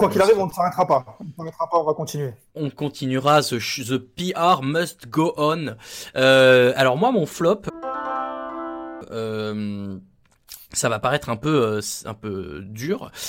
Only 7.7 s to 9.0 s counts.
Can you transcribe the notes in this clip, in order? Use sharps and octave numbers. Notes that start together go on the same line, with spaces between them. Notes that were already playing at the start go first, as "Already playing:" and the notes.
Already playing: E4
C4
D4
C4
D4
E4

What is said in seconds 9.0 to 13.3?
Euh, ça va paraître un peu euh, un peu dur,